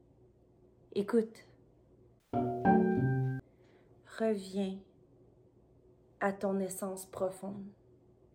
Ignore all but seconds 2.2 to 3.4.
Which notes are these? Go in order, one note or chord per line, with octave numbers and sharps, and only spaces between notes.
B2 F5
F#3 A3 G5
C3